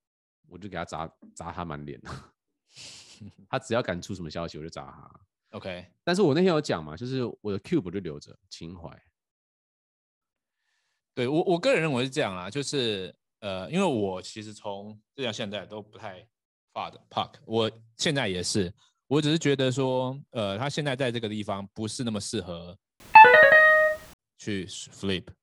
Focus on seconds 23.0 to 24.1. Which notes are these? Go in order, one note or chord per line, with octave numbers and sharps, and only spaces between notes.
A5
B4
D#5
C#5
D#5